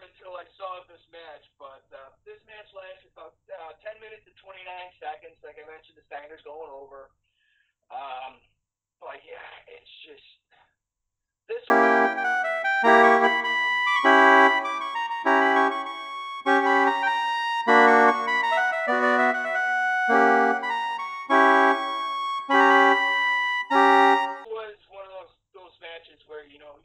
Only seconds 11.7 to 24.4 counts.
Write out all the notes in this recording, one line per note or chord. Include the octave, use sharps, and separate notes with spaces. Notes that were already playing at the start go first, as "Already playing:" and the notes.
Already playing: A#3 C#4 E4 G4
G5
G5
G5
F#5
E5
G5
A#3 E4 G4 A#5
C#6
B5
B5
D6
C#6
C#4 E4 G4 B5
D6
C#6
A#5
A#5
C#4 E4 G4 A#5
B5
C#6
C#6
C#6
C#4 G4 C#6
C#6
B5
A#5
G5
A#5
A#3 D4 F#4 B5
C#6
C#6
B5
A#5
E5
F#5
E5
B3 F#4 D5
D5
E5
F#5
E5
F#5
A#3 C#4 G4
B5
A#5
C#6
C#4 E4 G4 C#6
C#4 G4 B5
A#5
B5
C#4 G4 A#5